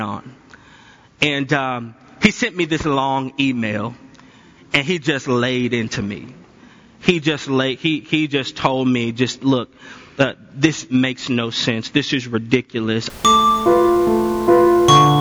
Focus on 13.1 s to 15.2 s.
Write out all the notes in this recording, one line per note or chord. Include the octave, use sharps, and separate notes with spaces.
A3 D6
F4 B4
A3
F4 B4
D3 C#6